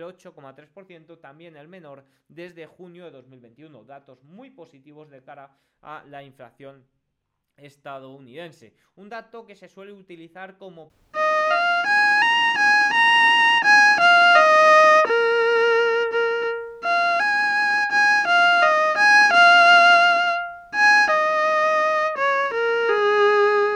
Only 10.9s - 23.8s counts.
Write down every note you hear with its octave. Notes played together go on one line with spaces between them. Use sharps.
D#5
F5
G#5
A#5
G#5
A#5
G#5
F5
D#5
A#4
A#4
F5
G#5
G#5
F5
D#5
G#5
F5
G#5
D#5
C#5
A#4
G#4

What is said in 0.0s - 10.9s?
8,3%, también el menor desde junio de 2021, datos muy positivos de cara a la inflación estadounidense. Un dato que se suele utilizar como